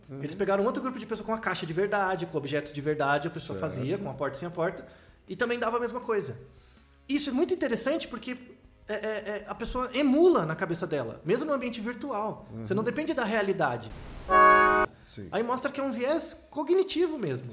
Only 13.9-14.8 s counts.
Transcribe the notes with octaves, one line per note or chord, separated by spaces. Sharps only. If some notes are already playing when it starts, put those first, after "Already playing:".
G#3 D#4 F#4 C#5